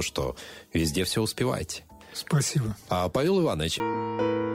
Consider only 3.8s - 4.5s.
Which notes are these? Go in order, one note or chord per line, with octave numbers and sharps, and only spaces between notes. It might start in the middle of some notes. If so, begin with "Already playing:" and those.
Already playing: A2 A#4
A2
A2 B4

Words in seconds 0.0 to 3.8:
что везде все успеваете. Спасибо. А, Павел Иванович,